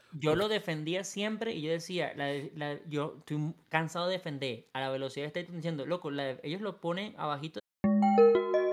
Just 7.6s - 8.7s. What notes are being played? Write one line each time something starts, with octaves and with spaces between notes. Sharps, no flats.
G#3
G5
A#4
F#4
D#5